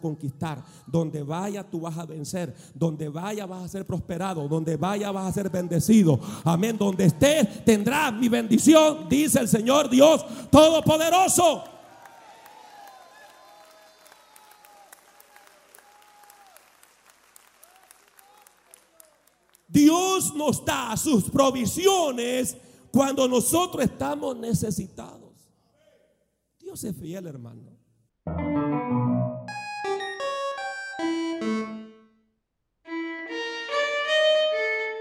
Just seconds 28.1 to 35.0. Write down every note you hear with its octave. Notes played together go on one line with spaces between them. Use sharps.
E2
D4
D3
B3
B2
B1
G#5
G4
A#6
C#5
G5
E4
A3
E4
A#4
D5
D#5
A4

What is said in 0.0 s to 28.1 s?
conquistar, donde vaya tú vas a vencer, donde vaya vas a ser prosperado, donde vaya vas a ser bendecido. Amén, donde estés tendrás mi bendición, dice el Señor Dios Todopoderoso. Dios nos da sus provisiones cuando nosotros estamos necesitados. Dios es fiel, hermano.